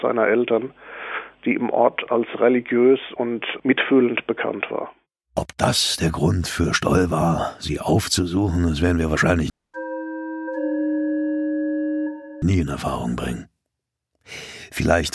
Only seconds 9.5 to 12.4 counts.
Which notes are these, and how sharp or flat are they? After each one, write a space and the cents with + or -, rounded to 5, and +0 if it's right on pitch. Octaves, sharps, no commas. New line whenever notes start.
D#4 +45 C5 +0
D#4 -30 C#5 +15